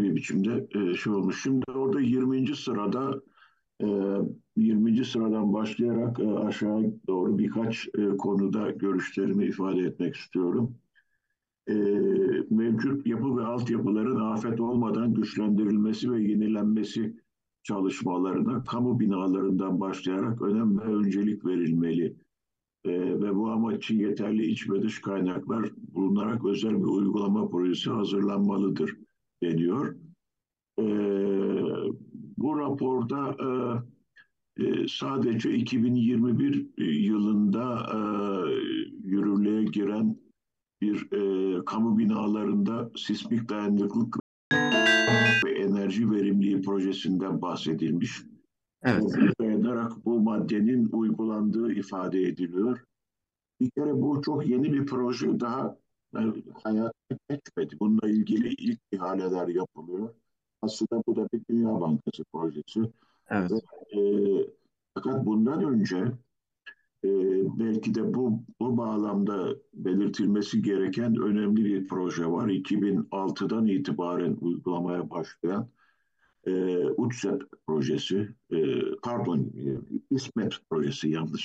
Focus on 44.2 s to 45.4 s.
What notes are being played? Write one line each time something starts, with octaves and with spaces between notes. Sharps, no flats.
D3 B3 G#6 A#6
A3 E4 F4 F7
G6 B6 F7
A#2 G#3 A3
D#7